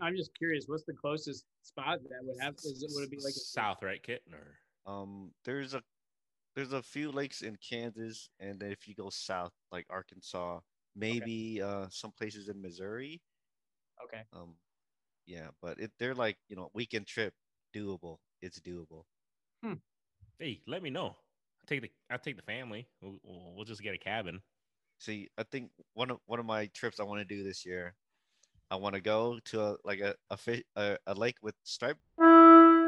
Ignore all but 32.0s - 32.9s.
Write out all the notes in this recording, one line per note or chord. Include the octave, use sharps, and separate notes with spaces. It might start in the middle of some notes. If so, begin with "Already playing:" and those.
E4